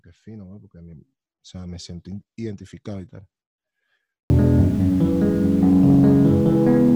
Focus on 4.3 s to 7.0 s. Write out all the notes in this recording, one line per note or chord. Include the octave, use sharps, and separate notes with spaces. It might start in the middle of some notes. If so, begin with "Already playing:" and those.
Already playing: E2 B2 B3 D4
G#3
F#2
F#2
E3
G#3
F#2
F#2
C#3
G#3
E3
E3
B3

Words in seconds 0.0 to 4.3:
qué fino, porque me, o sea, me siento identificado y tal.